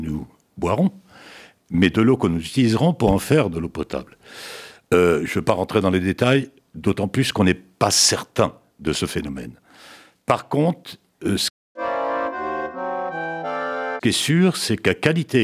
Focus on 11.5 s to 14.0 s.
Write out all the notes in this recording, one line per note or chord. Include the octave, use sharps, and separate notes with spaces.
A#3 C#4 E4 C5 D5
D#2 F#4 C5
F#3 C4
E3 G5
C4 A4 D5 F5 G5